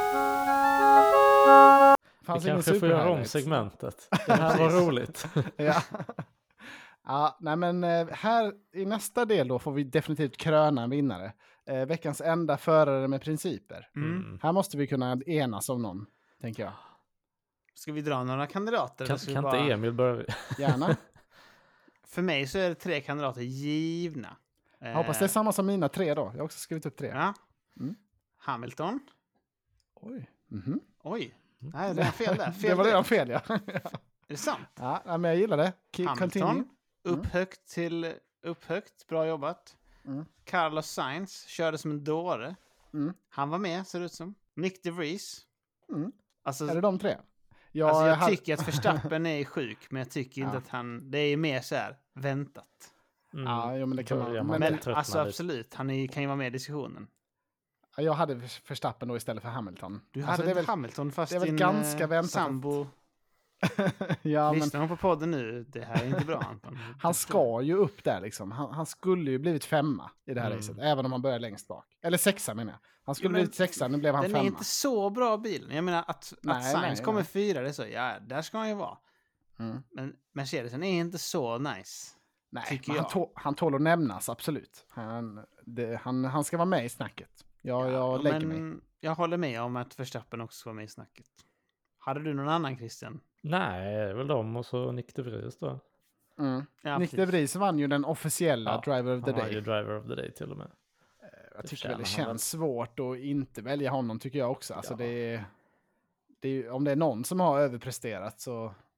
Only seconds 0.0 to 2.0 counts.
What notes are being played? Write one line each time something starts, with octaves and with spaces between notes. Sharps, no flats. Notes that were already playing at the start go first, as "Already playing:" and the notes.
Already playing: G#4 F#5
C#4
C#4 G#5
A5
G#4 G#5
E5
G#4 C#5
C#4
C#4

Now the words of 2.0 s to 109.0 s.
Vi Fanns ingen kanske får göra om superhighlights. segmentet. Det här var roligt. ja. ja, nej men eh, här i nästa del då får vi definitivt kröna en vinnare. Eh, veckans enda förare med principer. Mm. Mm. Här måste vi kunna enas om någon, tänker jag. Ska vi dra några kandidater? Kan, vi kan bara... inte Emil börja? Gärna. För mig så är det tre kandidater givna. Jag hoppas det är samma som mina tre då. Jag har också skrivit upp tre. Ja. Mm. Hamilton. Oj. Mhm. Oj. Nej, det var fel där. Fel Det var redan fel ja. Är det sant? ja, men jag gillar det. Keep, continue. Hamilton. Upp högt till upp högt. Bra jobbat. Mm. Carlos Sainz körde som en dåre. Mm. Han var med, ser det ut som. Nick DeVries. Mm. Alltså, Är det de tre? Jag, alltså jag hade- tycker att Verstappen är sjuk, men jag tycker inte Ja. att han... Det är mer så här, väntat. Mm. Ja, jo, men det kan man- men- Men alltså absolut, han är, kan ju vara med i diskussionen. Jag hade Verstappen då istället för Hamilton. Du Alltså, hade det är inte väl, Hamilton fast det är väl din ganska eh, väntat sambo... ja, men Lyssnar hon på podden nu? Det här är inte bra Anton. han ska ju upp där liksom. Han, han skulle ju blivit femma i det här Mm. racet. Även om han börjar längst bak. Eller sexa menar jag. Han skulle Jo, men blivit sexa, nu blev han Den femma. är inte så bra bilen. Jag menar att, Nej, att Sainz kommer nej. fyra, det är så, ja, där ska han ju vara. Mm. Men Mercedesen är inte så nice. Nej, men han, tål, han tål att nämnas, absolut. Han, det, han, han ska vara med i snacket. Jag, jag lägger men mig. jag håller med om att Verstappen också vara med i snacket. Hade du någon annan Christian? Nej, det är väl de och så Nick de Vries då. Mm. Ja, Nick de. Vries vann ju den officiella Driver of the han var ju Day. Driver of the Day till och med. Jag tycker förtjänar väl det han väl. känns svårt att inte välja honom tycker jag också. Alltså Ja. det är, det är, om det är någon som har överpresterat så,